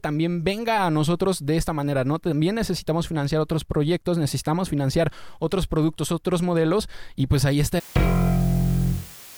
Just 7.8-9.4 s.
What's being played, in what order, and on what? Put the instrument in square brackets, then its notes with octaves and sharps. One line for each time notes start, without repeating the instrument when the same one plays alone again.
[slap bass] F1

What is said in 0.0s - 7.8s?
también venga a nosotros de esta manera, ¿no? También necesitamos financiar otros proyectos, necesitamos financiar otros productos, otros modelos y pues ahí está